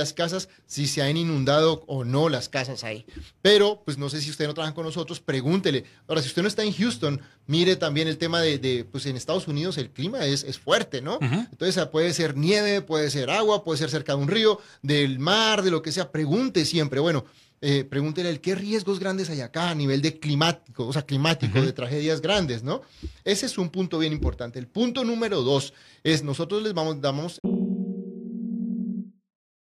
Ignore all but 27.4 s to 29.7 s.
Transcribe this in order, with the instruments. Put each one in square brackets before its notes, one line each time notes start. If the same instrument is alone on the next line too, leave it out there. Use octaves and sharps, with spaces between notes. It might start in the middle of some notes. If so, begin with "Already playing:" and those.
[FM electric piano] F#3 G3 A#3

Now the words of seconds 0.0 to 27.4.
las casas si se han inundado o no las casas ahí. Pero, pues no sé si usted no trabaja con nosotros, pregúntele. Ahora, si usted no está en Houston, mire también el tema de, pues en Estados Unidos el clima es, es fuerte, ¿no? Entonces puede ser nieve, puede ser agua, puede ser cerca de un río, del mar, de lo que sea. Pregunte siempre. Bueno, eh, pregúntele qué riesgos grandes hay acá a nivel de climático, o sea, climático, de tragedias grandes, ¿no? Ese es un punto bien importante. El punto número dos es, nosotros les vamos, damos,